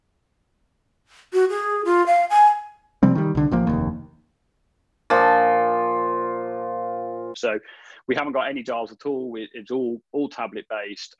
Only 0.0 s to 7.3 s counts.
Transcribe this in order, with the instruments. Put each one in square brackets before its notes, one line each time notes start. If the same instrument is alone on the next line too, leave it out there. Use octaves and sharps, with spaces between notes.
[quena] F#4
G#4
F4
F5
G#5
[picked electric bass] C3 F3 G3 C4
D#3 G3
C2 D3
A1 F3 A#3
F1 D#2
[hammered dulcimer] A#2 F3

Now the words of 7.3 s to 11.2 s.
So we haven't got any dials at all. It's all all tablet based.